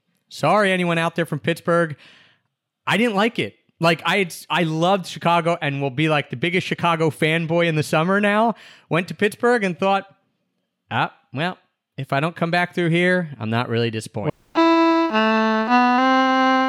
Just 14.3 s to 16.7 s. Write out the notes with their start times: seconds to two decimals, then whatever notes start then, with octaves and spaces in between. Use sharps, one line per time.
14.56 E4
15.12 A3
15.69 B3
15.98 C4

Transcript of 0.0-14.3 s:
sorry, anyone out there from Pittsburgh. I didn't like it. Like I I loved Chicago and will be like the biggest Chicago fanboy in the summer now. Went to Pittsburgh and thought, ah, well, if I don't come back through here, I'm not really disappointed.